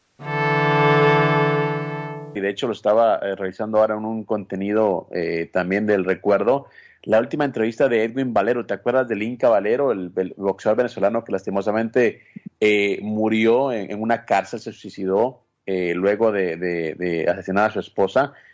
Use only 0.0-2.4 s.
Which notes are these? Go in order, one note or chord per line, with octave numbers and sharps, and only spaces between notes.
D3 E3 A4